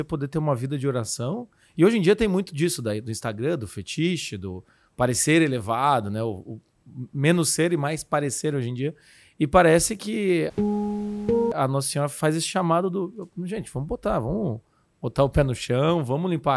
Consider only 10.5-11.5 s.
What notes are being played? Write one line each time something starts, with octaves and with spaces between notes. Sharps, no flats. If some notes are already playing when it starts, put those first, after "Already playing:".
G#3 G#4
A#3 A#4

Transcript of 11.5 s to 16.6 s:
a Nossa Senhora faz esse chamado do. Gente, vamos botar, vamos botar o pé no chão, vamos limpar